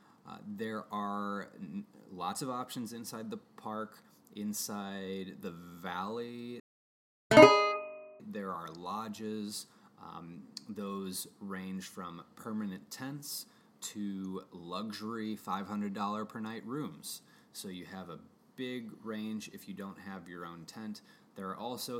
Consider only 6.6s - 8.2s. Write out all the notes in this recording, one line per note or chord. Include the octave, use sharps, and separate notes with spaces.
A3
D#4
G#4